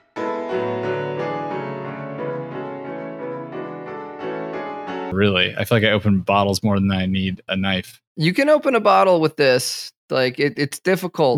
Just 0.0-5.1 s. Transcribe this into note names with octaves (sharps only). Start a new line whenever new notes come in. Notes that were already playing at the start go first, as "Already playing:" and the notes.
G#3 B3 E4 A4
A2 F#3 B3 F#4
D3 F#3 B3
E3 G#3 D4 G#4
C#3 F#3 A3
D3 A3 C#4
C#3 E3 G#3 B3
G#3 C#4 F#4 A4
E3 A3 C#4
C#3 E3 B3 E4
E3 G#3 D4 F#4
G#3 D4 F#4 A4
E3 A3 C#4 F#4 A4
G#3 D4 G#4
F#3 C#4 F#4 A4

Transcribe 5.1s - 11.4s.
Really, I feel like I open bottles more than I need a knife. You can open a bottle with this. Like it, it's difficult.